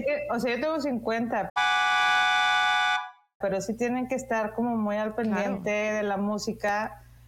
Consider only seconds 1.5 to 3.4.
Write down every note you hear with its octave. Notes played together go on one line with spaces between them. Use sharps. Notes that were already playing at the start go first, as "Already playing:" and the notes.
F#5 G#5 B5 D6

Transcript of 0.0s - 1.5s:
o sea, yo tengo 50,